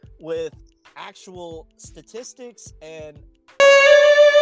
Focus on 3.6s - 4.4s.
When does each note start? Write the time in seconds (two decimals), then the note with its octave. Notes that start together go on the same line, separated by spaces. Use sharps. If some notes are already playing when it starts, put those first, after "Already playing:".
Already playing: C#5
3.86 D5